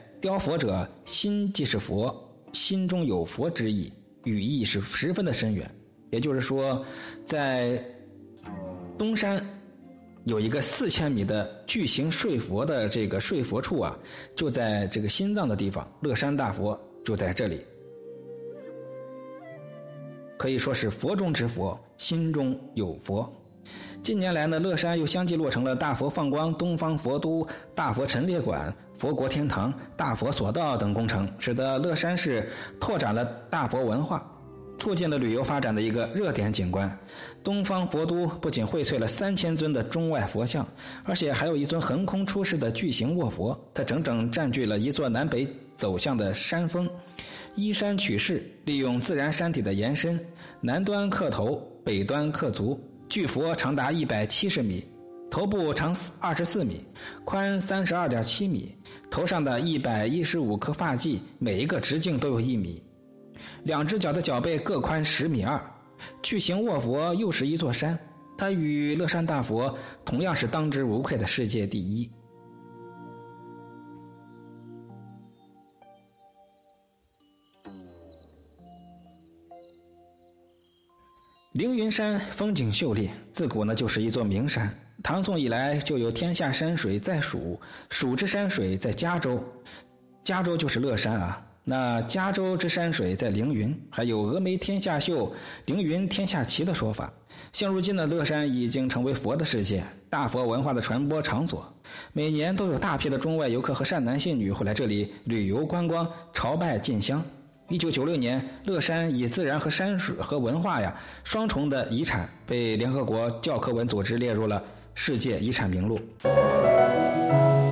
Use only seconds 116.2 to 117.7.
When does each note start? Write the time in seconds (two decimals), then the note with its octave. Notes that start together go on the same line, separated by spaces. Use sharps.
116.24 C#2 C#5
116.37 C#5
116.42 G#3
116.50 D5
116.59 B2 E5
116.76 B3 F#5
116.95 E3
117.12 E3
117.29 C#3 E5
117.47 C#3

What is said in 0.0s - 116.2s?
雕佛者心即是佛，心中有佛之意。语义是十分的深远，也就是说，在东山有一个四千米的巨型睡佛的这个睡佛处啊，就在这个心脏的地方，乐山大佛就在这里，可以说是佛中之佛，心中有佛。近年来呢，乐山又相继落成了大佛放光、东方佛都、大佛陈列馆、佛国天堂、大佛索道等工程，使得乐山市拓展了大佛文化，促进了旅游发展的一个热点景观。东方佛都不仅荟萃了三千尊的中外佛像，而且还有一尊横空出世的巨型卧佛，它整整占据了一座南北走向的山峰，依山取势，利用自然山体的延伸，南端刻头，北端刻足。巨佛长达一百七十米，头部长二十四米，宽三十二点七米，头上的一百一十五颗发髻每一个直径都有一米。两只脚的脚背各宽十米二巨型卧佛又是一座山它与乐山大佛同样是当之无愧的世界第一。凌云山风景秀丽自古呢就是一座名山。唐宋以来就有天下山水在蜀，蜀之山水在嘉州，嘉州就是乐山啊。那嘉州之山水在凌云，还有峨眉天下秀，凌云天下奇的说法。现如今的乐山已经成为佛的世界，大佛文化的传播场所。每年都有大批的中外游客和善男信女会来这里旅游观光、朝拜进香。一九九六年，乐山以自然和山水和文化呀双重的遗产，被联合国教科文组织列入了世界遗产名录。